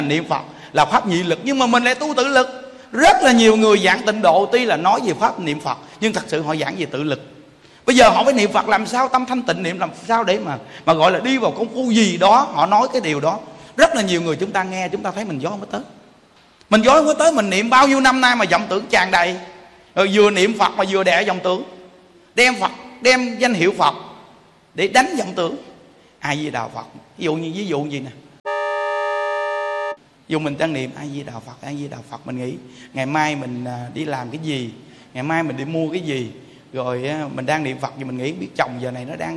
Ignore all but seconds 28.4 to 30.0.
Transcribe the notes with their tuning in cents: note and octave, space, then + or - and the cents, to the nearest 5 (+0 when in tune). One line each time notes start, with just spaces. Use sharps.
G#4 +0 D5 +0 A#5 -20